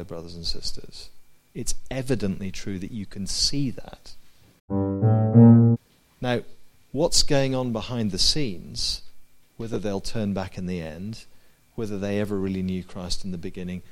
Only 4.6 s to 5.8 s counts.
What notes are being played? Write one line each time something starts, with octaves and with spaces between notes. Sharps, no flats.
G2
A2
A#2